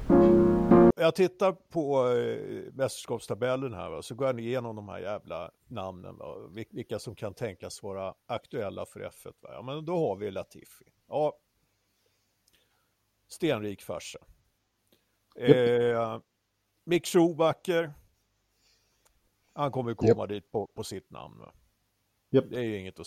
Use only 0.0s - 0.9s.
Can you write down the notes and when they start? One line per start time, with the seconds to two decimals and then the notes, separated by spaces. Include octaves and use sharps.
0.09 G#2 F3 A#3 C#4 F4
0.71 F3 A#3 C#4 F4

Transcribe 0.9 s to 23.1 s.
jag tittar på eh, mästerskapstabellen här, va, så går jag igenom de här jävla namnen, va, vil- vilka som kan tänkas vara aktuella för F1. Va. Ja, men då har vi Latifi. Ja, stenrik farsa. Eh, Mick Schumacher, han kommer komma dit på, på sitt namn. Japp. Det är ju inget att